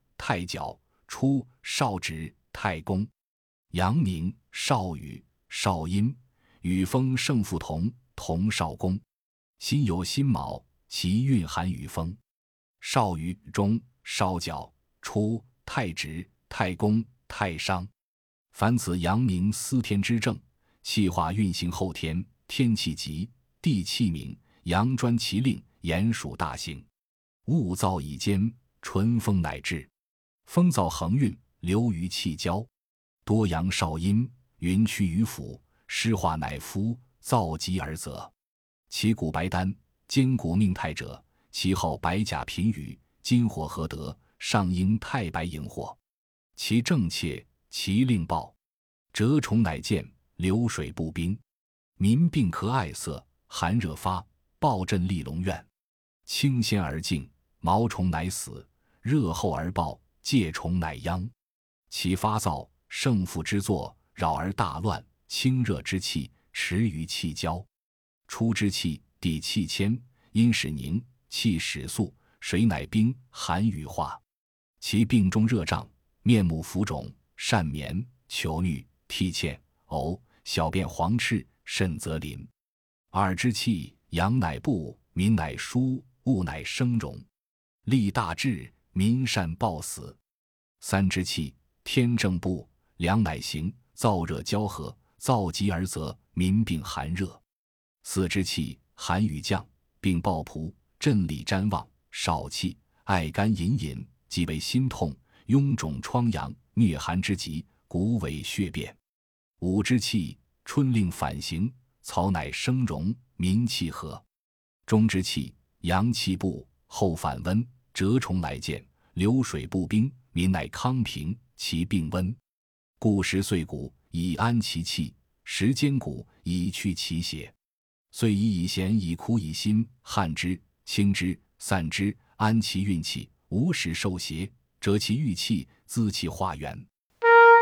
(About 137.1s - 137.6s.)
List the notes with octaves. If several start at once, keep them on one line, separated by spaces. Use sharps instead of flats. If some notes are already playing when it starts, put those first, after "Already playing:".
A#4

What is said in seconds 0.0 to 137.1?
太角、初、少直、太公、阳明、少宇、少阴，与风胜负同，同少公。辛酉、辛卯，其运寒与风。少禹、中、少角、初、太直、太公、太商。凡此阳明司天之正，气化运行后天，天气急，地气明，阳专其令。炎暑大行，物燥以坚，春风乃至。风燥横运，流于气交，多阳少阴，云趋于府，湿化乃夫，燥极而泽。其骨白丹，坚骨命太者，其号白甲频羽，金火合德，上应太白荧火。其正切，其令暴，蛰虫乃见，流水不冰。民病咳艾色，寒热发，暴震立龙院。清鲜而静，毛虫乃死；热后而暴，疥虫乃殃。其发燥，胜负之作，扰而大乱。清热之气，持于气交。出之气，地气谦，阴始凝，气始肃，水乃冰，寒雨化。其病中热胀，面目浮肿，善眠，求衄，涕欠，呕，小便黄赤，甚则淋。二之气，阳乃布，民乃舒。物乃生荣，立大志，民善报死。三之气，天正布，凉乃行，燥热交合，燥疾而则，民病寒热。四之气，寒雨降，病暴仆，震里瞻望，少气，爱肝隐隐，即为心痛，臃肿疮疡，疟寒之极，骨痿血变。五之气，春令反行，草乃生荣，民气和。中之气。阳气不后反温，蛰虫来见，流水不冰，民乃康平，其病温。故食岁谷以安其气，食坚谷以去其邪。遂以以咸以苦以辛汗之清之散之，安其运气，无使受邪，折其郁气，滋其化源。